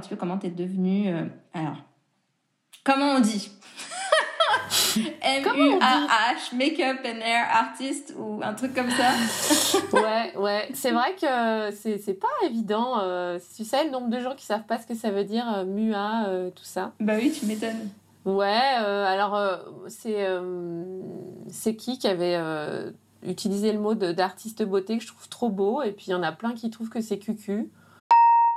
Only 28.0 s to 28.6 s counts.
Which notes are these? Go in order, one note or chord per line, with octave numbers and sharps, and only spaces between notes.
A#5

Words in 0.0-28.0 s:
petit peu comment tu es devenue alors comment on dit? M-U-A-H, Makeup and Hair Artist ou un truc comme ça? ouais, ouais. C'est vrai que c'est pas évident. Euh, tu sais, le nombre de gens qui savent pas ce que ça veut dire, euh, MUA, euh, tout ça. Bah oui, tu m'étonnes. Ouais, alors c'est c'est qui qui avait utilisé le mot d'artiste beauté que je trouve trop beau et puis il y en a plein qui trouvent que c'est cucu.